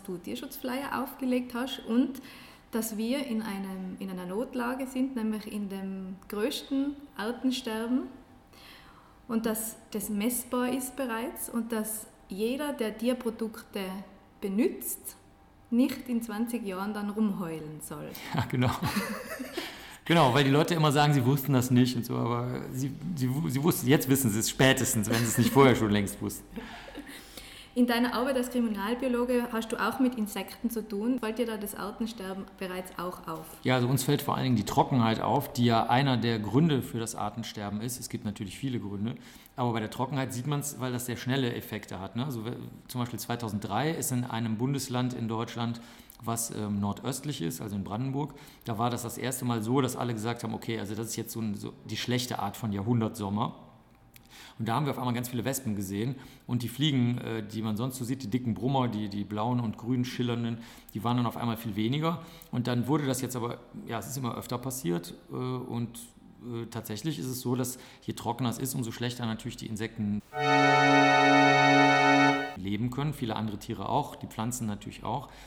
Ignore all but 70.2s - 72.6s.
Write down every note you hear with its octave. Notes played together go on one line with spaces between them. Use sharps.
C#3 A4 D#5 F#5